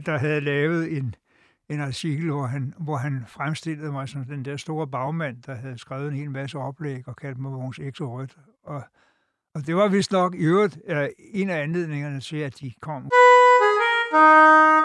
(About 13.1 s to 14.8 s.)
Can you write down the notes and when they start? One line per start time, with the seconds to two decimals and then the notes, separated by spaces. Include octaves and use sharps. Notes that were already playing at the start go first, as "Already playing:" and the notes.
13.12 B4
13.60 G#4
13.79 A#4
14.13 D#4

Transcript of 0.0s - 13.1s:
der havde lavet en, en artikel, hvor han, hvor han fremstillede mig som den der store bagmand, der havde skrevet en hel masse oplæg og kaldte mig Måns Ægterødt. Og og det var vist nok i øvrigt uh, en af anledningerne til, at de kom